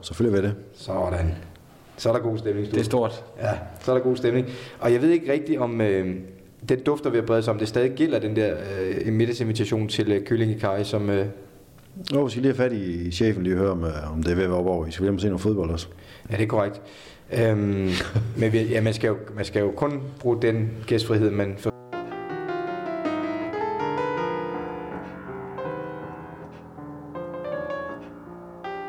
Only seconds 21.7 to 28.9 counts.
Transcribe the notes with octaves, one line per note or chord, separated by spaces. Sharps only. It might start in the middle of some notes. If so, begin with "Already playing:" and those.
Already playing: B2
A#1 F4
G4
D#3 F#4
F4
F#3 F4
E4
G#2 D#4
E4
E1 E4
G#4
A4
D3 A#4
B4
F3 A#4
D2
F#1
C3
C5
D#3 B4
E2
E1
D3
F3 C5
C5
D5
D#2 C#5
C#5
A#1
F3
G4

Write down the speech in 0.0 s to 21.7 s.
Selvfølgelig jeg det. Sådan. Så er der god stemning. Stue. Det er stort. Ja, så er der god stemning. Og jeg ved ikke rigtigt, om øh, den dufter ved at brede sig, om det stadig gælder den der øh, middagsinvitation til øh, Kylling i Kaj, som, øh, Nå, vi skal lige have fat i chefen lige og høre, om, øh, om det er ved at være over. I skal og se noget fodbold også. Ja, det er korrekt. Øhm, men vi, ja, man, skal jo, man skal jo kun bruge den gæstfrihed, man får